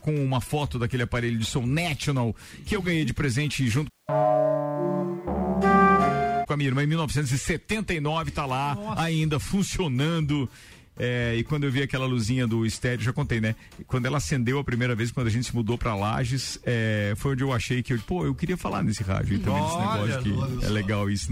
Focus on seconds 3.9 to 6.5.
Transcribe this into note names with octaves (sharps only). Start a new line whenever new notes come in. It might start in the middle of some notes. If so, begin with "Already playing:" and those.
D3 D#5
F#3 F4
D2 G3
F#3 A3 G4
C#3 G#4 F5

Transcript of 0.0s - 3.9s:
com uma foto daquele aparelho de som National que eu ganhei de presente junto